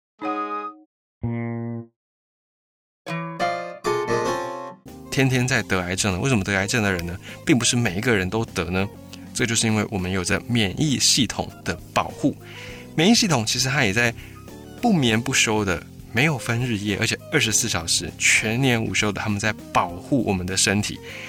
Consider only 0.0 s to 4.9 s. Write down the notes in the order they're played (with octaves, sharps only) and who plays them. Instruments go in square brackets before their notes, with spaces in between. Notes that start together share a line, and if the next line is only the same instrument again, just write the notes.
[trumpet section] G#3 G#4 D#6 [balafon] D#4 C#5 F#5
[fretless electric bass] A#2
[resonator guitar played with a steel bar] E3 F3 C#5
[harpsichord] F3 [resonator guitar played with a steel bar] D5 D#5 F5
[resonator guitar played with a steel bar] C3 A4 [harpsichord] G#3 F4 D6
[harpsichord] A#2 F3 G#3
C4 C#4 F4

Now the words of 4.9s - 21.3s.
天天在得癌症呢？为什么得癌症的人呢，并不是每一个人都得呢？这就是因为我们有着免疫系统的保护，免疫系统其实它也在。不眠不休的，没有分日夜，而且二十四小时全年无休的，他们在保护我们的身体。